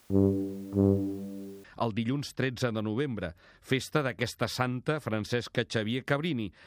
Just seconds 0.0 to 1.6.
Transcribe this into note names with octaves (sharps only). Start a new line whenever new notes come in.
G2
G2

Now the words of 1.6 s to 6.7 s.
el dilluns 13 de novembre, festa d'aquesta santa Francesca Xavier Cabrini,